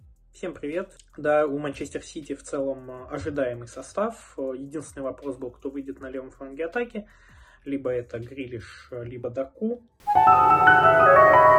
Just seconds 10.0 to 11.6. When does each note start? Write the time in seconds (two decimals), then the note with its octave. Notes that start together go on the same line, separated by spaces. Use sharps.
10.07 G#5
10.15 F#5 A5
10.27 E6
10.32 D#6
10.50 F#5 E6
10.67 F#6
10.83 E5 E6
11.00 D#6
11.06 C#5
11.16 D#5 C#6
11.33 B5